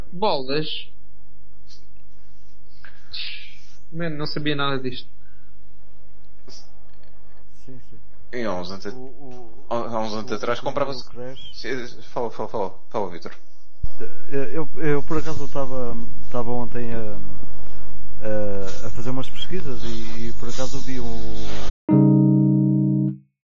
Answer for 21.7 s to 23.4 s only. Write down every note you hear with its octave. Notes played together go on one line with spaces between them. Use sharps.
C#3 G3 D#4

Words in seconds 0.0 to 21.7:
Bolas! Mano, não sabia nada disto. Sim, sim. E há uns anos, o, o, há uns anos atrás comprava-se. Fala, fala, fala, fala, Vitor. Eu, eu, por acaso estava ontem a uh, a fazer umas pesquisas e, e, por acaso vi o,